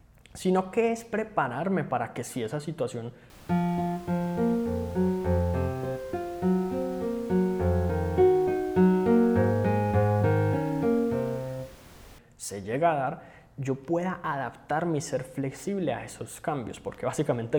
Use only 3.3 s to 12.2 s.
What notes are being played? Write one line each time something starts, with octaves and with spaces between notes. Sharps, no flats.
F3
F4
F3
A#3
F2
F#3
F2
C3
C5
F4
F#3
C4
A#3
F#3
F2
D#3
F#4
D#4
F#3
A#3
G#2
G#3
G#2
D#3
C#4
A#3
C3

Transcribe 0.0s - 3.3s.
sino que es prepararme para que si esa situación